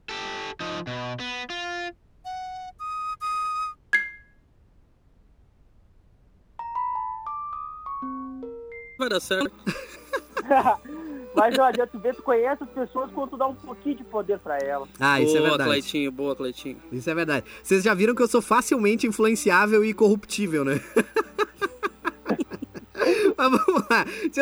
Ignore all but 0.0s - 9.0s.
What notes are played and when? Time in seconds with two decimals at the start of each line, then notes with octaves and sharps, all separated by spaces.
0.09 G4 A4
0.60 F3 D#4
0.87 B2
1.20 B3
1.50 F4
2.25 F#5
2.79 D#6
3.21 D#6
3.93 G#6 C7
6.59 A#5
6.75 B5
6.95 A5
7.27 D6
7.53 D#6
7.86 C#6
8.02 C4
8.43 A#4
8.72 C7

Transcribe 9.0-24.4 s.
vai dar certo. Mas não adianta, tu ver, tu conhece as pessoas quando tu dá um pouquinho de poder pra elas. Ah, isso é boa, verdade. Claytinho, boa, Claytinho. Isso é verdade. Vocês já viram que eu sou facilmente influenciável e corruptível, né? Mas vamos lá. Deixa